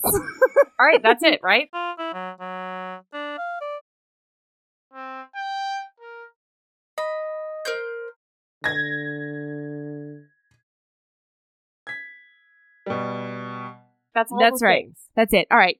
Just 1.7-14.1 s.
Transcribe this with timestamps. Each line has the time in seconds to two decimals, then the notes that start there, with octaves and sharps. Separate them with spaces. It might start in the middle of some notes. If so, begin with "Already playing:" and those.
1.74 F4
1.98 E4
2.14 F#3
2.40 F#3
3.13 D4
3.38 F5
3.61 D5
4.94 C4
5.35 G5
6.00 A#4
6.98 D#5 B5
7.65 A#4 C5 G6
8.64 D3 G#6 A#6
11.87 G#6 B6
12.86 B2 G3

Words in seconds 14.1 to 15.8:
That's That's right. things. That's it. All right.